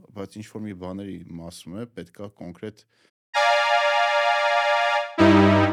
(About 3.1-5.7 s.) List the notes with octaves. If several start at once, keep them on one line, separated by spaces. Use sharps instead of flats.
D5 F5 G#5 A#5
G2 G3 D#4 E4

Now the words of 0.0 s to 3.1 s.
բայց ինչ որ մի բաների մասում է պետքա կոնկրետ